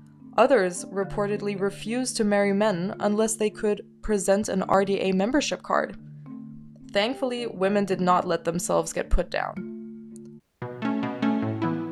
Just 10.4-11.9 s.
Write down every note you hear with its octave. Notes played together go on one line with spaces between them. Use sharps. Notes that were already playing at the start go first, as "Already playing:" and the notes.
B2
A3 C#4
B2
A3 C#4
A2
E3 B3 E4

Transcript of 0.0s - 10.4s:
Others reportedly refused to marry men unless they could present an RDA membership card. Thankfully, women did not let themselves get put down.